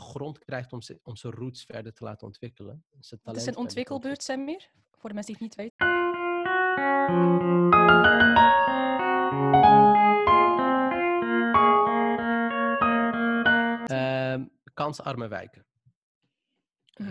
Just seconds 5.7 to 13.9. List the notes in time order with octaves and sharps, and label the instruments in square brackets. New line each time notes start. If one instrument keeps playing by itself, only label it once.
[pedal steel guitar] F4 [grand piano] F#6
[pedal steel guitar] F4
F#4
C#4
F3
F3
[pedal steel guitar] G#4 [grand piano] D#6
[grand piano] F6
[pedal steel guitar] A#3 [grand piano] F#6
[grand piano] F#6
[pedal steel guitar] C#5 [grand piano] A#5
[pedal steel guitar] C4
F#4
C#3
[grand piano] F#5
[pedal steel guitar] G#3 [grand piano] G#5
[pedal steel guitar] G#4
[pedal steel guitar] F4 [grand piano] C6
[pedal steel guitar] C4
F4
A#3
[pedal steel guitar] G#4 [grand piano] C#6
[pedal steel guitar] A#3
A#3
C#5
[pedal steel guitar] A#3 [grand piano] D#6
[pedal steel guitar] A#3
[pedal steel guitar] A#3 [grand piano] F#6